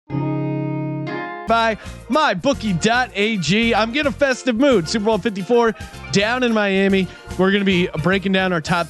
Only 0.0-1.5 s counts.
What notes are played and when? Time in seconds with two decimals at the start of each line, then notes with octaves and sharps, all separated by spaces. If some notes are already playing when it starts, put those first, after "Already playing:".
0.10 C#3 F3 D#4 G#4
1.07 G#3 F4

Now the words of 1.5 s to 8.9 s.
by mybookie.ag. I'm getting a festive mood. Super Bowl 54 down in Miami. We're going to be breaking down our top